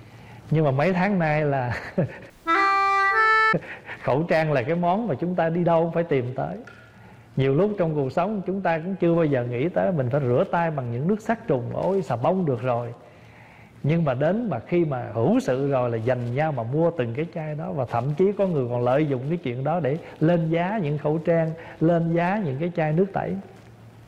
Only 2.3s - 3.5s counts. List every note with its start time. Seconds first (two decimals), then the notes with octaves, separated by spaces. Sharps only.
2.47 E4
2.55 G4
3.14 A4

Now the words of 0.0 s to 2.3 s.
Nhưng mà mấy tháng nay là